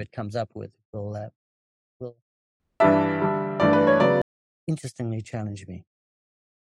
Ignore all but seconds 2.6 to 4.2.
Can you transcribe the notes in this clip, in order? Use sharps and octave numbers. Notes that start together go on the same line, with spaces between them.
G2 E3 G3 D4 E5
D3 G3 D4
G2 E3 A3 D4 D5
B4
C#5
C#3 F#3 B3 D5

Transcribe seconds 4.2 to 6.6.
interestingly challenge me.